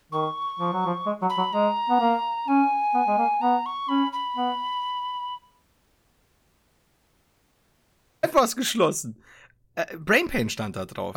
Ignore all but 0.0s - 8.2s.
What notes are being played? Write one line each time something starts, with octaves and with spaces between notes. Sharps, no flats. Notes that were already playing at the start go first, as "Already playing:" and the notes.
D#3 C#6
F3
F#3
F3
G#3
F#3
B5
F#3
G#3 A#5
B3
A#3
C#4 G#5
B3
G#3
A#3
B3 A#5
C#6
C#4 B5
B5
B3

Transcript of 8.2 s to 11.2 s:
Fanpost geschlossen. Äh, Brainpain stand da drauf.